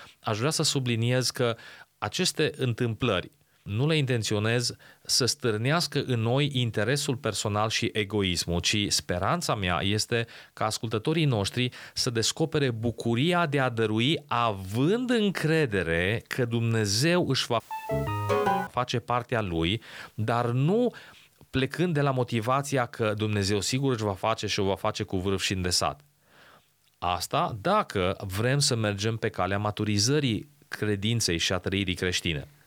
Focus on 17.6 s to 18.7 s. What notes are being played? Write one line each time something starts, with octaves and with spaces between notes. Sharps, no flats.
A5
C#2 C#3 A4 E5
G#2 A#5 D#6
G#3 B3 C#4
C3 F#3 G5 G#5 B5 F#6